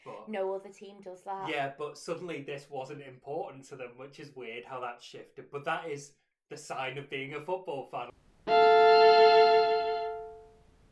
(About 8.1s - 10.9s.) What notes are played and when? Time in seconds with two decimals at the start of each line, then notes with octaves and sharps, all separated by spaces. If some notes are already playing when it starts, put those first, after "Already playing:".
8.49 A4 F5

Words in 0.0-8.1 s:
But No other team does that. yeah, but suddenly this wasn't important to them, which is weird how that shifted. But that is the sign of being a football fan.